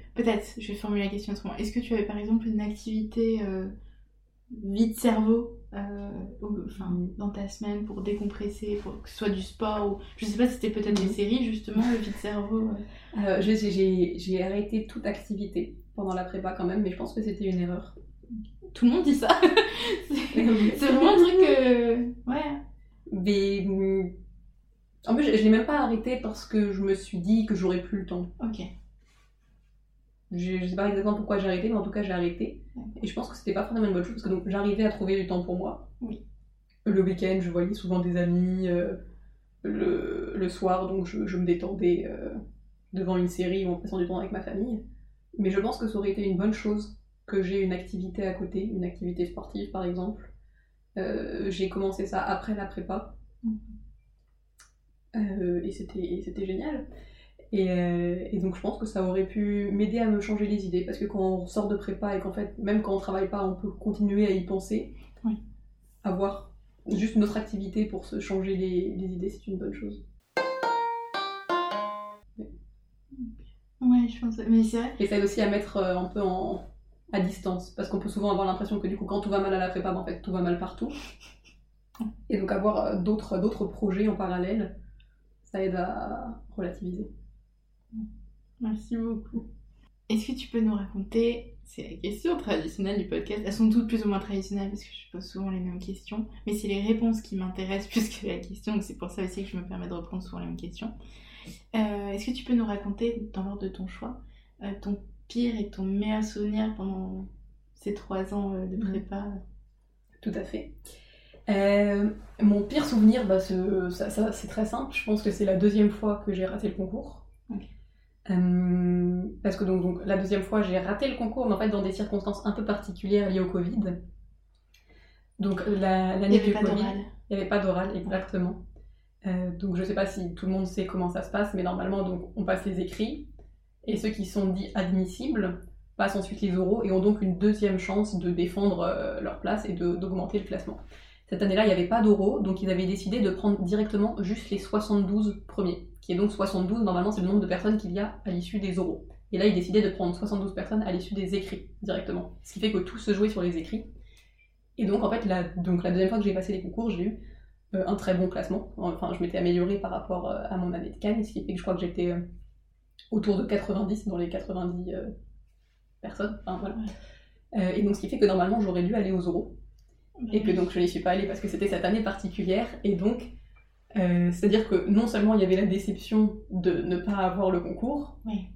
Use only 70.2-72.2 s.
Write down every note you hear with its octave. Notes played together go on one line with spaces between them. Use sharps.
C5
A#4
G4
F4
G#3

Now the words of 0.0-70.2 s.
peut-être, je vais formuler la question autrement, est-ce que tu avais par exemple une activité euh, vide-cerveau euh, enfin, dans ta semaine pour décompresser, pour que ce soit du sport ou je sais pas si c'était peut-être des mhm. séries justement, le vide-cerveau euh? J'ai arrêté toute activité pendant la prépa quand même, mais je pense que c'était une erreur. Tout le monde dit ça. c'est vraiment un truc. Euh... Ouais. Mais. En plus, je, je l'ai même pas arrêté parce que je me suis dit que j'aurais plus le temps. Ok. Je, sais pas exactement pourquoi j'ai arrêté, mais en tout cas j'ai arrêté. Et je pense que c'était pas forcément une bonne chose parce que donc j'arrivais à trouver du temps pour moi. Oui. Le week-end, je voyais souvent des amis. Euh, le, le, soir, donc je, je me détendais euh, devant une série ou en passant du temps avec ma famille. Mais je pense que ça aurait été une bonne chose que j'ai une activité à côté, une activité sportive par exemple. Euh, j'ai commencé ça après la prépa. Euh, et c'était génial. Et, euh, et, donc je pense que ça aurait pu m'aider à me changer les idées parce que quand on sort de prépa et qu'en fait même quand on travaille pas on peut continuer à y penser, oui. avoir juste notre activité pour se changer les, les idées c'est une bonne chose.